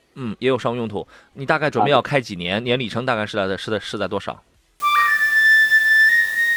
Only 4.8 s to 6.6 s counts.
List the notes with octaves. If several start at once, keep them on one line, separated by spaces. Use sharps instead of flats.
D6
A#6
A6
A6
A6
A6
A#6
A#6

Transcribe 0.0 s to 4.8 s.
嗯，也有商务用途。你大概准备要开几年？年里程大概是在是在是在多少？